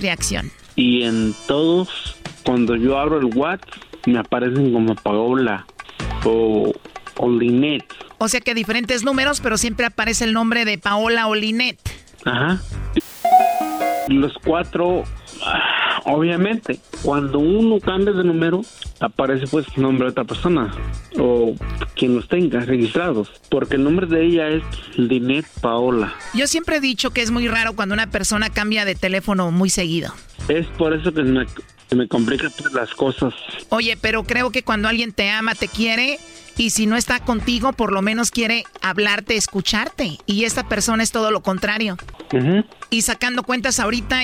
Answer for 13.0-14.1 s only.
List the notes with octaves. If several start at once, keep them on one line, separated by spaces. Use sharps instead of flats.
F5
F#5
B4 F5 G#5
D#4
B4 C#5 F5